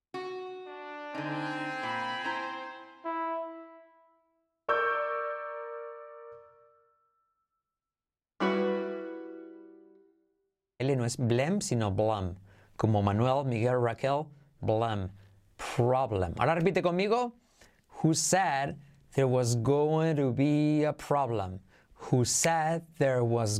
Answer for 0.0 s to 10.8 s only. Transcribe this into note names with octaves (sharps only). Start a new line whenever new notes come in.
F#4
D4
D3 C4 D#4 G#5
A#2 B5
E4 C5 A#5
E4
A#4 D5 C#6 E6 G6
G3 E4 F#4 B4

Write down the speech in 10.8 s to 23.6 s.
L no es blem, sino blum. Como Manuel, Miguel, Raquel, blum. Problem. Ahora repite conmigo. Who said there was going to be a problem? Who said there was